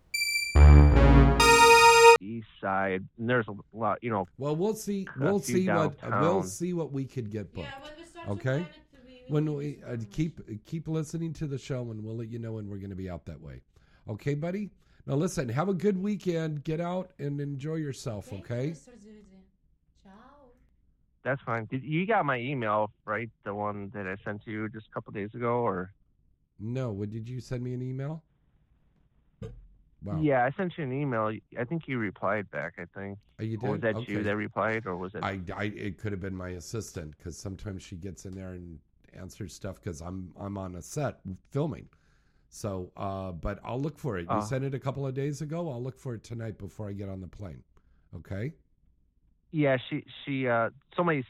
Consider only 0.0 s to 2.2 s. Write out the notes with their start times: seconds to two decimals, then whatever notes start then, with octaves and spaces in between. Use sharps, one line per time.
0.14 D7
0.55 D2
0.91 A#1 C#3
1.40 A#4 A#5 D#6 D#7